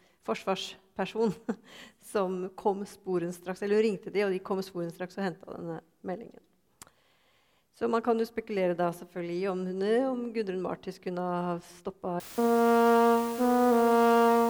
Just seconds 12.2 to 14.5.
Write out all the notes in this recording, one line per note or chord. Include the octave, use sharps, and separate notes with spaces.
A#3
B3
A#3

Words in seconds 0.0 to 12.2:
forsvarsperson som kom sporenstraks, eller ringte de, og de kom sporenstraks og henta denne meldingen. Så man kan jo spekulere da selvfølgelig om, hun, om Gudrun Martis kunne ha stoppa